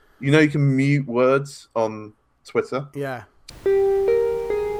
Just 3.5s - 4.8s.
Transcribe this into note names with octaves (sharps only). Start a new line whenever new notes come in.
G4
A#4
G#4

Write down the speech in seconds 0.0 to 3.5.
you know you can mute words on Twitter Yeah.